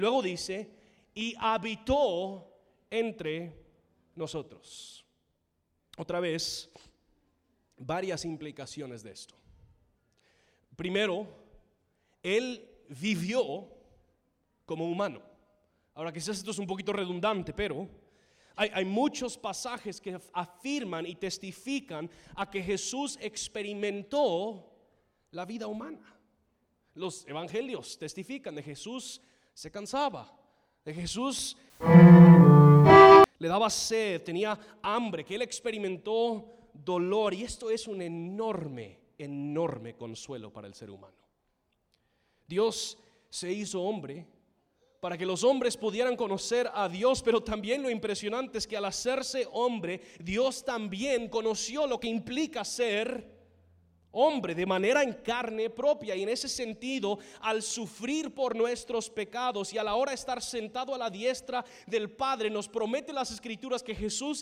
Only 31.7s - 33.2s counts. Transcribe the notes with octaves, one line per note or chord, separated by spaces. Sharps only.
E3 F3
D3
E4 G4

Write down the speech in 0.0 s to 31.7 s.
luego dice, y habitó entre nosotros. Otra vez, varias implicaciones de esto. Primero, él vivió como humano. Ahora quizás esto es un poquito redundante, pero hay, hay, muchos pasajes que afirman y testifican a que Jesús experimentó la vida humana. Los evangelios testifican de Jesús se cansaba, de Jesús